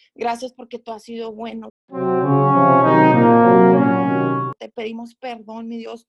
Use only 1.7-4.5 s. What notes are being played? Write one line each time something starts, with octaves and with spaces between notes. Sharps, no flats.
C3 F#3 C4
C#3 F#3 C#4
C3 F3
C3 D#3 F#3 D#4
A#2 F3 A#3
C3 F#3
A#2 F#3 C#4
C3 D#3 F#3